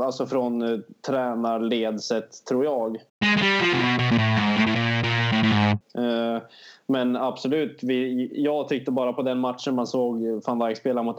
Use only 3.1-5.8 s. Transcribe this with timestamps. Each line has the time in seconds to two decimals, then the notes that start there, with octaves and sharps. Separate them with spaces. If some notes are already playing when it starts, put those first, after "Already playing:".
3.22 G#3
3.37 G#3
3.42 G3
3.60 F3
3.73 C3
3.80 B2
3.99 B2
4.11 A#2
4.18 A2
4.37 G#2
4.56 A2
4.67 A2
4.76 A#2
5.04 A#2
5.32 A2
5.43 A2
5.51 G#2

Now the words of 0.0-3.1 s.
alltså från eh, tränarledset tror jag.